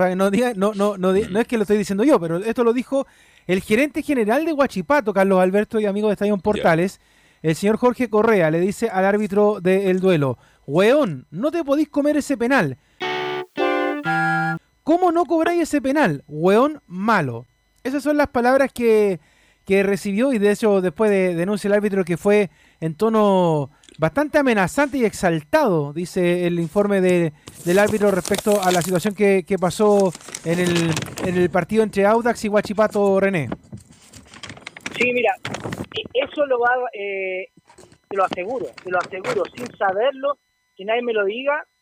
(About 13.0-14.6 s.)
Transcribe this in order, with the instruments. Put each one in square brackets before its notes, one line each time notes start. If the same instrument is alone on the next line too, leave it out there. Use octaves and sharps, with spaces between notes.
[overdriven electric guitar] F#4 A4
[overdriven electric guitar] D4 [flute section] F4 G4 C5
[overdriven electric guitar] E3 [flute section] G5 F6 G#6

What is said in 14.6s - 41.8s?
¿Cómo no cobráis ese penal? Weón malo. Esas son las palabras que, que recibió y de hecho después de denuncia el árbitro que fue en tono bastante amenazante y exaltado, dice el informe de- del árbitro respecto a la situación que, que pasó en el, en el partido entre Audax y Huachipato René. Sí, mira, e- eso lo va, eh, te lo aseguro, te lo aseguro, sin saberlo, que nadie me lo diga,